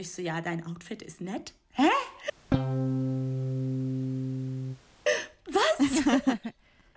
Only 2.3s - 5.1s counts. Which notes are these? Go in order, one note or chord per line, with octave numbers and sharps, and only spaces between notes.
C3 C4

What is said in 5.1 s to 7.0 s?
Was?